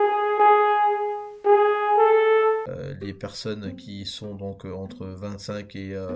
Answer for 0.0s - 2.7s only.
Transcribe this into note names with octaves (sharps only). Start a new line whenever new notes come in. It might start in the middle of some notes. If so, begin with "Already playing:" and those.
Already playing: G#4
G#4
G#4
A4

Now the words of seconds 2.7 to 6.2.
les personnes qui sont donc entre 25 et